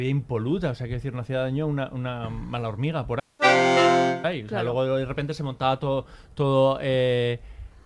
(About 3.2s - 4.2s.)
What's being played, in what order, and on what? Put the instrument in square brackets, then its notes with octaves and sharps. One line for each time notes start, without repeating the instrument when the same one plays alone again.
[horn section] C3 F3 D4 G4
C4 F4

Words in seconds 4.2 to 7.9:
ahí. O sea, Claro. luego de repente se montaba todo, todo eh,